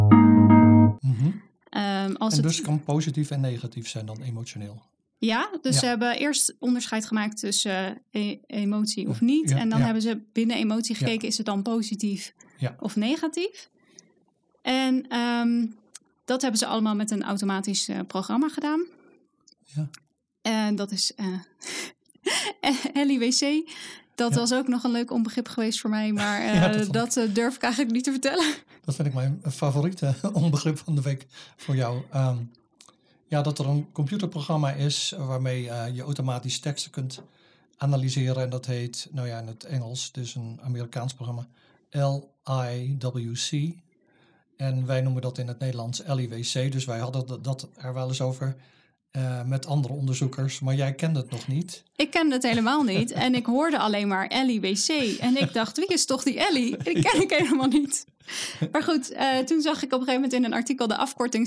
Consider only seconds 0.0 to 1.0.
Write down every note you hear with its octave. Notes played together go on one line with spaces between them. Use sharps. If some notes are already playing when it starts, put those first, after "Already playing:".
Already playing: G#2
G#3 A#3 D#4
G#2
A#3 D#4
G#2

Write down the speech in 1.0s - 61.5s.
Mhm. Ehm, als En het, dus kan positief en negatief zijn dan emotioneel. Ja, dus Ja. ze hebben eerst onderscheid gemaakt tussen eh, emotie of niet. Ja, en dan ja. hebben ze binnen emotie gekeken, is het dan positief of negatief? En ehm, dat hebben ze allemaal met een automatisch eh, programma gedaan. Ja. En dat is eh LIWC. Dat Ja. was ook nog een leuk onbegrip geweest voor mij, maar eh, Ja, dat dat eh, durf ik eigenlijk niet te vertellen. Dat vind ik mijn favoriete onbegrip van de week voor jou. Ehm, ja, dat er een computerprogramma is waarmee eh, je automatisch teksten kunt analyseren. En dat heet, nou ja, in het Engels, dus een Amerikaans programma, LIWC. En wij noemen dat in het Nederlands LIWC. Dus wij hadden dat er wel eens over eh, met andere onderzoekers. Maar jij kende het nog niet. Ik kende het helemaal niet en ik hoorde alleen maar LIWC. En ik dacht, wie is toch die Ellie? Die ken ik helemaal niet. Maar goed, eh, toen zag ik op een gegeven moment in een artikel de afkorting